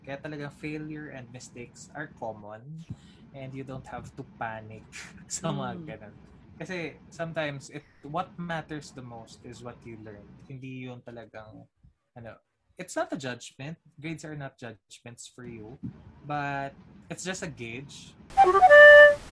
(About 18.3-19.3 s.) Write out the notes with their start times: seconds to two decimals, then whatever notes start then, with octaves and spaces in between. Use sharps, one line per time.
18.37 G5
18.45 F#4
18.53 G4
18.60 F#5
18.68 D5